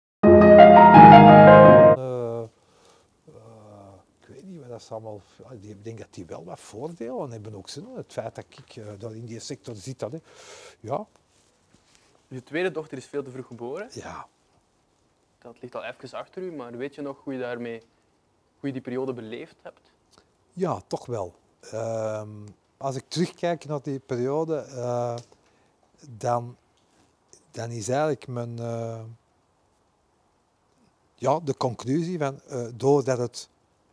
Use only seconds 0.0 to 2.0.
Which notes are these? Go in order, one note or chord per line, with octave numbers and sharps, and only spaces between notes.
F2 F3 G#3 D#5
D#5
F5
A#5
G#2 D#3 A#3 G#5
F5
D#5
C5
A#2 A#3 D#5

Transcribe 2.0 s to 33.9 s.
eh, eh, ik weet niet wat dat ze allemaal... die- Ik denk dat die wel wat voordelen hebben ook. Zo. Het feit dat ik eh, daar in die sector zit, dat, hè. ja, Je tweede dochter is veel te vroeg geboren. ja, Dat ligt al even achter u, maar weet je nog hoe je, daarmee, hoe je die periode beleefd hebt? Ja, toch wel. Ehm, als ik terugkijk naar die periode, eh, dan, dan is eigenlijk mijn, eh, ja, de conclusie van eh, doordat, het,